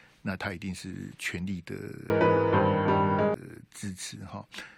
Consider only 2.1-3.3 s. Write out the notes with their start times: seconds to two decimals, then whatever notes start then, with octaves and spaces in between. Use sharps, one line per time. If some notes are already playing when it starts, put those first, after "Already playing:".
Already playing: G#2 E3 G#3 A#4 B4
2.21 G#2 E3 G#3 B4
2.53 G2 D#3 G3 C5
2.85 G2 D#3 G3
3.19 G#3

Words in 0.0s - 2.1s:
那他一定是全力的